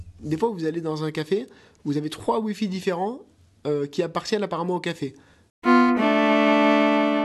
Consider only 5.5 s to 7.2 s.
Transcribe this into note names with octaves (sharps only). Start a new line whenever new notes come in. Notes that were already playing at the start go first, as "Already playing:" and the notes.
B3 F4
A3 D4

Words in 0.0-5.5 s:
des fois, vous allez dans un café, vous avez trois Wi-Fi différents qui appartiennent apparemment au café